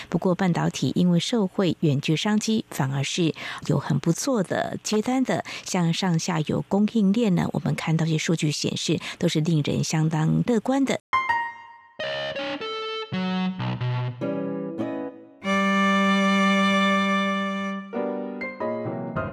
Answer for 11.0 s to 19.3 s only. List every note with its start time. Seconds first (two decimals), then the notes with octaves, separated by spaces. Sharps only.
11.13 C6
11.29 A#5
12.00 C#5 D#5
12.36 D4 C#5
12.61 A4
13.13 F#3
13.59 B1
13.80 B2
14.21 E3 G3 C#4
14.78 B3 C#4 E4 D5 D#5
15.43 G3 D5
17.93 G3 B3 D4 F#4 A#4
18.41 C5 C7
18.60 A#2 F4 G#4 C#5 D#5 B5
18.85 C3 E3 F#3 A#3
19.15 D1 G1 F#2 C5 D#6 F6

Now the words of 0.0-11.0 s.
不过半导体因为受惠远距商机，反而是有很不错的接单的。像上下游供应链呢，我们看到一些数据显示都是令人相当乐观的。